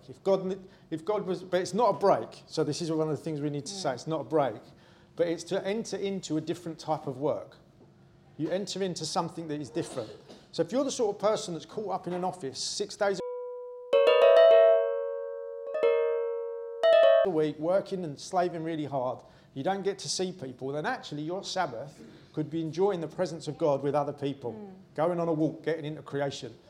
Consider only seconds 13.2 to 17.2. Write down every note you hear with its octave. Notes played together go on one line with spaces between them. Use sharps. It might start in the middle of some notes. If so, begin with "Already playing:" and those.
Already playing: B4
A#4 C#5
B4 D#5
C#5 E5
C#5 E5
A#4 C#5
C#5
D#5
A#4 C#5
E5
D#5
C#5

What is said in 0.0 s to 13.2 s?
If God, if God was, but it's not a break. So this is one of the things we need to say. It's not a break, but it's to enter into a different type of work. You enter into something that is different. So if you're the sort of person that's caught up in an office six days